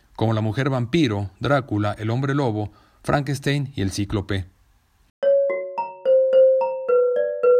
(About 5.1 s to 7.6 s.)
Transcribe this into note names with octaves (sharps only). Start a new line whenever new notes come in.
C#5
F#4
A#5
C5
C5
A#5
B4
D5
B4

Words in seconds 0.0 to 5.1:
como la mujer vampiro, Drácula, el hombre lobo, Frankenstein y el cíclope.